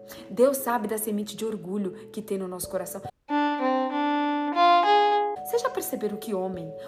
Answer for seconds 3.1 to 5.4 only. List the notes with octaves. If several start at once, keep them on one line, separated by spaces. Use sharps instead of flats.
D4
C4
D4
F4
G#4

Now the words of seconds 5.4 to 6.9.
Vocês já perceberam que homem,